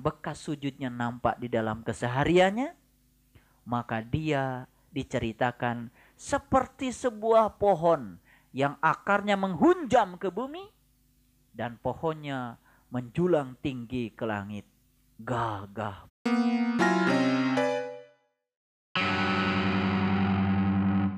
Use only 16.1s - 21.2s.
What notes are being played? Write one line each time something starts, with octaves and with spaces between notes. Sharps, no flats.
A#3 B3
F#3 E4 F4 G#5 F6 A#6
C3 C4 C#4 D#5
B4 D5 G#5
G2 F#3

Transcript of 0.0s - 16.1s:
bekas sujudnya nampak di dalam kesehariannya, maka dia diceritakan seperti sebuah pohon yang akarnya menghunjam ke bumi dan pohonnya menjulang tinggi ke langit gagah